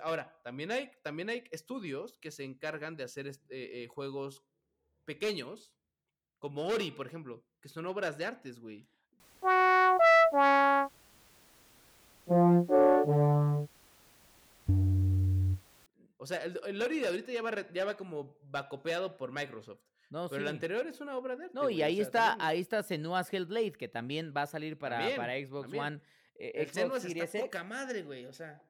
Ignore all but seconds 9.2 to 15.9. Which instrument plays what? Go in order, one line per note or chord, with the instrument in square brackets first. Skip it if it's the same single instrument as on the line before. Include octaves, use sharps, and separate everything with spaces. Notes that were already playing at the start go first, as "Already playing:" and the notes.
[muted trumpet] F#4
E5
C#4
[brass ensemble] F3
D4 F#4 A4 C#5
D3
[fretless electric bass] F#2 D4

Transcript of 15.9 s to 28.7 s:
O sea, el, el Ori de ahorita ya va, ya va como vacopeado por Microsoft. No, Pero sí. el anterior es una obra de arte. No, y ahí está, también- ahí está Senua's Hellblade, que también va a salir para, También, para Xbox también. One, eh, El Xbox Senua's Series está poca madre, güey, o sea.